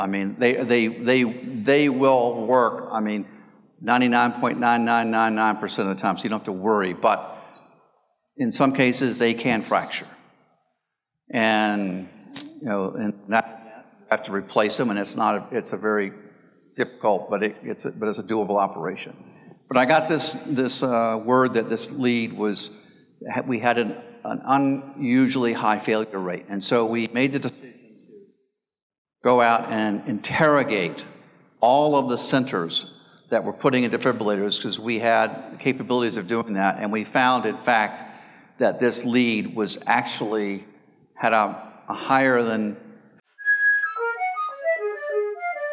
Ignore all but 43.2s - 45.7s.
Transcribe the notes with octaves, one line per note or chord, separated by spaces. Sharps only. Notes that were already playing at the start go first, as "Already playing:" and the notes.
G#6
E6
A#4
F#5
D#6
C#5
E5
G#4
D5
G#4
F5
D5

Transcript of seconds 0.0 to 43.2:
I mean, they, they, they, they will work. I mean, 99.9999% of the time, so you don't have to worry. But in some cases, they can fracture. And, you know, and that, have to replace them, and it's not, a, it's a very difficult, but, it, it's, a, but it's a doable operation. But I got this, this uh, word that this lead was, we had an, an unusually high failure rate. And so we made the decision to go out and interrogate all of the centers that we're putting in defibrillators because we had capabilities of doing that. And we found, in fact, that this lead was actually had a, a higher than,